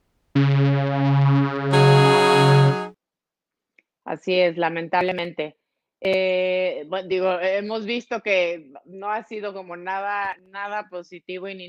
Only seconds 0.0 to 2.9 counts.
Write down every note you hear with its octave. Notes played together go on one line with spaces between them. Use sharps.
C#3
F#3 D#4 G#4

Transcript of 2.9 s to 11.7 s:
Así es, lamentablemente. Eh, bueno, digo, hemos visto que no ha sido como nada, nada positivo y ni